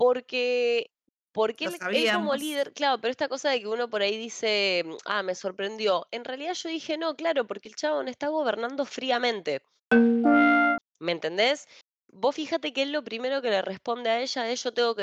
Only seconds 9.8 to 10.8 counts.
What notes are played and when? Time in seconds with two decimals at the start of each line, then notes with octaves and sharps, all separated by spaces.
9.91 A#3 A#4
10.25 D4 F5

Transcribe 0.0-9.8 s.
porque, porque él, él como líder, claro, pero esta cosa de que uno por ahí dice, ah, me sorprendió. En realidad yo dije, no, claro, porque el chabón está gobernando fríamente.